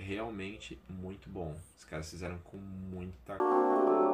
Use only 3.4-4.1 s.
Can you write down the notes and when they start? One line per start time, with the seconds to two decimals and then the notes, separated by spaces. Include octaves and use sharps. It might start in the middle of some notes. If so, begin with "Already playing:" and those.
Already playing: A#3 D4 F#4
3.51 C4
3.70 A3
3.76 G4
3.87 F#3 A4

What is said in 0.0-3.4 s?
realmente muito bom. Os caras fizeram com muita